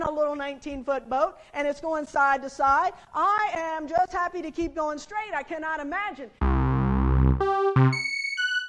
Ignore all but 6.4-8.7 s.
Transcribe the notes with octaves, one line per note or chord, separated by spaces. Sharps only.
C2
G4
C3
C#7
F#6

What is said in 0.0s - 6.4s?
a little 19 foot boat, and it's going side to side. I am just happy to keep going straight. I cannot imagine.